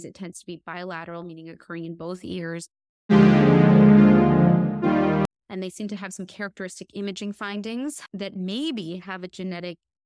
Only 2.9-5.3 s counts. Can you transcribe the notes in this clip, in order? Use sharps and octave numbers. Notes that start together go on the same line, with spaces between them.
D#2 D3 F3 G#3 G4
F4
D#2 D#3 G3 F4